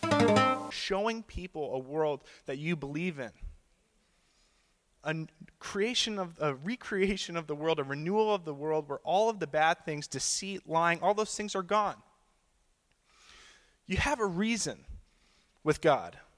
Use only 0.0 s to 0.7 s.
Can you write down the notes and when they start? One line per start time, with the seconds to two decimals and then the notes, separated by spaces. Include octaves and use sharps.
0.03 E4
0.11 D4
0.20 A#3
0.28 G#3
0.36 C4